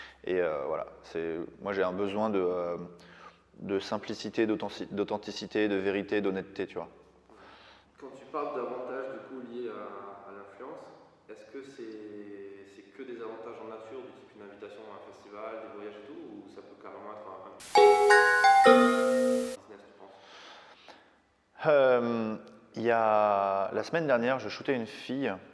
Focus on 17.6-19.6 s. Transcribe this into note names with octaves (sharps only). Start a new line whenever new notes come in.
G#4 B4 F#5 G#5
G#5 C6 F#6 G#6 A#6
G5
B3 A#4 C5 E6 A#6